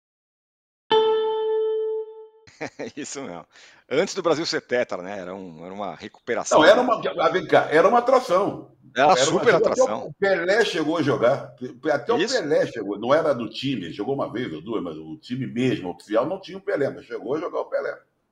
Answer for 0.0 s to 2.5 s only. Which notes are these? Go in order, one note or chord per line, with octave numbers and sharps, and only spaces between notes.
A4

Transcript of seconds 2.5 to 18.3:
Isso mesmo. Antes do Brasil ser tetra, né? Era, um, era uma recuperação. Não, era uma, vem cá, era uma atração. Era, era super uma, atração. o Pelé chegou a jogar. Até o Pelé chegou. Não era do time, jogou uma vez ou duas, mas o time mesmo, oficial, não tinha o Pelé, mas chegou a jogar o Pelé.